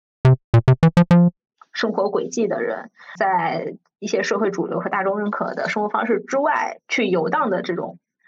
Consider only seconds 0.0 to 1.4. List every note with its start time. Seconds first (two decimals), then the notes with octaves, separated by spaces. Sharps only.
0.25 C3
0.54 A#2
0.68 C3
0.83 E3
0.97 F3
1.11 F3